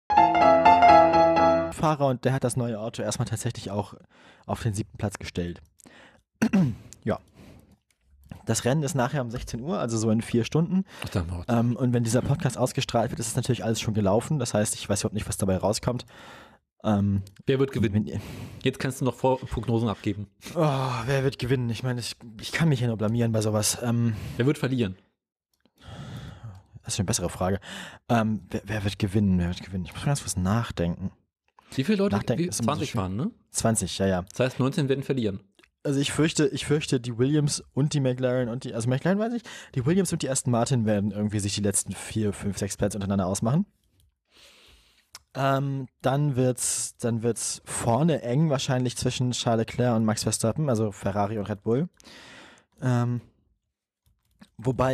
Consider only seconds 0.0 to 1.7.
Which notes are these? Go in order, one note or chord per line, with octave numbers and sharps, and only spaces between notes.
G#5
E3 F5 A5
F5
F2 E5 G#5
F2 F5 A5
F5
E3 E5 G#5
E3 E5 G#5
F2 E5 G#5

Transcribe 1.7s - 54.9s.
Fahrer und der hat das neue Auto erstmal tatsächlich auch auf den siebten Platz gestellt. ja, das Rennen ist nachher um 16 Uhr, also so in vier Stunden. Ach, ähm, und wenn dieser Podcast ausgestrahlt wird, ist es natürlich alles schon gelaufen. Das heißt, ich weiß überhaupt nicht, was dabei rauskommt. Ähm, wer wird gewinnen? Wenn, Jetzt kannst du noch Prognosen abgeben. Oh, wer wird gewinnen? Ich meine, ich, ich kann mich ja nur blamieren bei sowas. Ähm, wer wird verlieren? Das ist eine bessere Frage. Ähm, wer, wer, wird gewinnen? Wer wird gewinnen? Ich muss ganz was nachdenken. Wie viele Leute? Nachdenken wie, 20 waren, ne? 20, ja, ja. Das heißt, 19 werden verlieren. Also ich fürchte, ich fürchte, die Williams und die McLaren und die, also McLaren weiß ich, die Williams und die Aston Martin werden irgendwie sich die letzten vier, fünf, sechs Plätze untereinander ausmachen. Ähm, dann wird's, dann wird's vorne eng wahrscheinlich zwischen Charles Leclerc und Max Verstappen, also Ferrari und Red Bull. Ähm, wobei